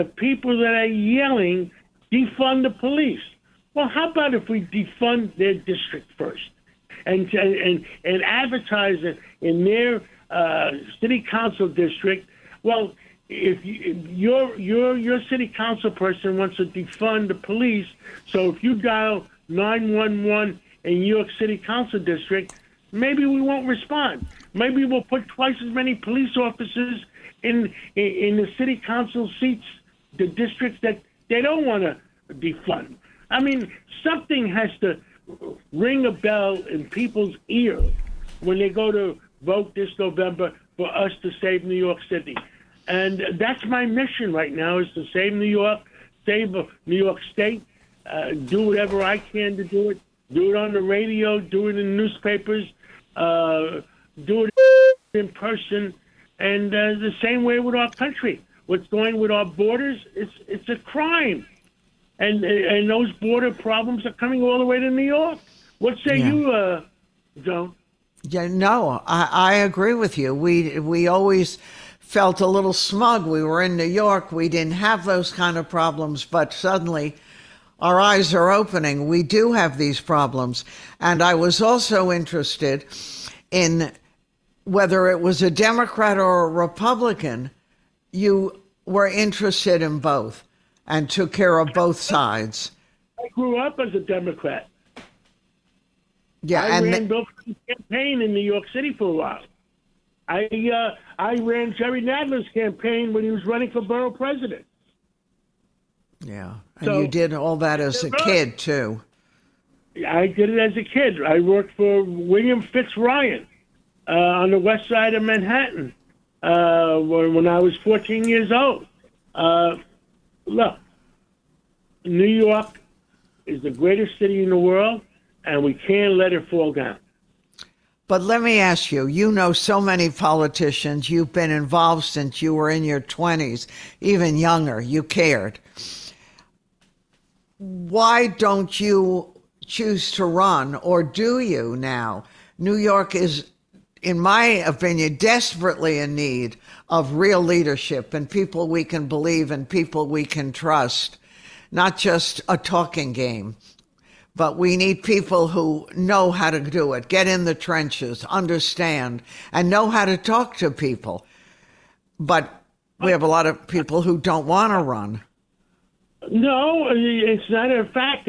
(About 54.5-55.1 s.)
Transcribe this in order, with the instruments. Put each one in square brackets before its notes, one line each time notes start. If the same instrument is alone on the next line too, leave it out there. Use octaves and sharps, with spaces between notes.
[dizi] C5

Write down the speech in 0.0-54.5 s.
people that are yelling, defund the police. Well, how about if we defund their district first and and and advertise it in their uh, city council district? Well, if, you, if your your your city council person wants to defund the police, so if you dial nine one one in New York City Council district, maybe we won't respond. Maybe we'll put twice as many police officers in in, in the city council seats, the districts that they don't want to defund. I mean, something has to ring a bell in people's ear when they go to vote this November for us to save New York City. And that's my mission right now is to save New York, save New York State, uh, do whatever I can to do it, do it on the radio, do it in newspapers, uh, do it